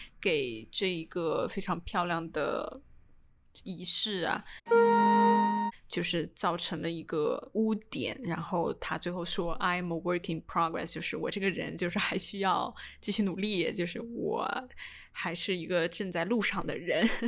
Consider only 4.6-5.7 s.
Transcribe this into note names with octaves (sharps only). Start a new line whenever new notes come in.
G#3 A#4 A#5